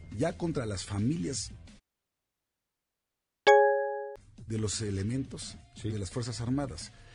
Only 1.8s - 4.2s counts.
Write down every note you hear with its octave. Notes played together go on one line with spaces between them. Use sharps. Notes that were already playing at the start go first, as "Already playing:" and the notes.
G#4 C#5 G#5 G#6